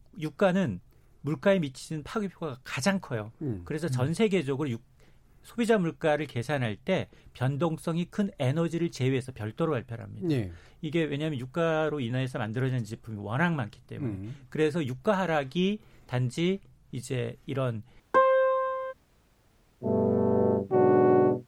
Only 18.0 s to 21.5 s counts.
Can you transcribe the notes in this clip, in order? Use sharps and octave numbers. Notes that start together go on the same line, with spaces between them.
C5
G2 B2 A3
G#2 B2 D3 F#3 D4 F#4